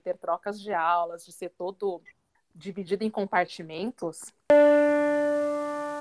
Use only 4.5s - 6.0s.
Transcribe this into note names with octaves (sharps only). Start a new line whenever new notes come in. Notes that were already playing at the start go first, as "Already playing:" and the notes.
Already playing: D4